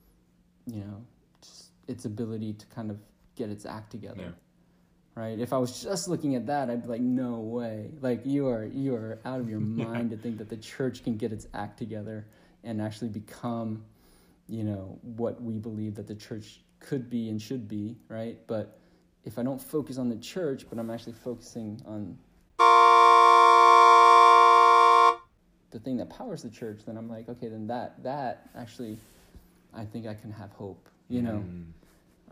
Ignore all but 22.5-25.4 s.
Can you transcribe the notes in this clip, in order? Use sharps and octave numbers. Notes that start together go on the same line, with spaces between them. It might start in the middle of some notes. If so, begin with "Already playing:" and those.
F4 A#4 C#6 D6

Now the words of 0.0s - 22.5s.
you know just its ability to kind of get its act together. Yeah. Right. If I was just looking at that, I'd be like, no way. Like you are you are out of your mind to think that the church can get its act together and actually become you know what we believe that the church could be and should be right but if i don't focus on the church but i'm actually focusing on